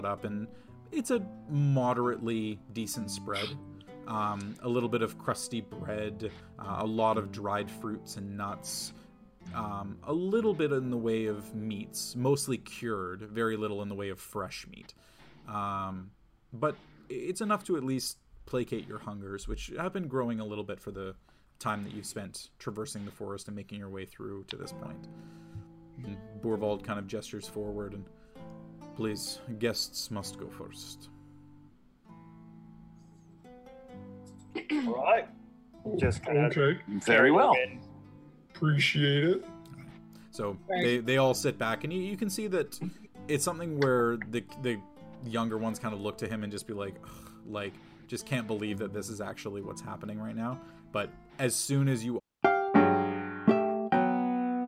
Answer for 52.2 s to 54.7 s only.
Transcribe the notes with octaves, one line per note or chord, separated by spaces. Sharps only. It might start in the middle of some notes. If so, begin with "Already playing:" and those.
G4 F5
G2 F#3 G#3
A3 G4 E5
F#3 B3 G5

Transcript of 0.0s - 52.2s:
up, and it's a moderately decent spread. um, a little bit of crusty bread, uh, a lot of dried fruits and nuts, um, a little bit in the way of meats, mostly cured, very little in the way of fresh meat. Um, but it's enough to at least placate your hungers, which have been growing a little bit for the time that you've spent traversing the forest and making your way through to this point. And Boorvaldt kind of gestures forward and, please, guests must go first. All right. Just kind of Okay, Very well. appreciate it. So they, they all sit back, and you, you can see that it's something where the the younger ones kind of look to him and just be like, like just can't believe that this is actually what's happening right now. But as soon as you